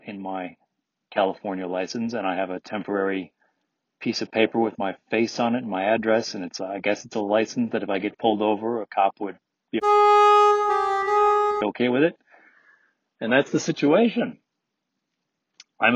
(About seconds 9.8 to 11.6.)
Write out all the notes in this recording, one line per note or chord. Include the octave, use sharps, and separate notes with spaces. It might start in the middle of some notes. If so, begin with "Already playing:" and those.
G#4
G4
G#4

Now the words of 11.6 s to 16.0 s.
okay with it. And that's the situation. I'm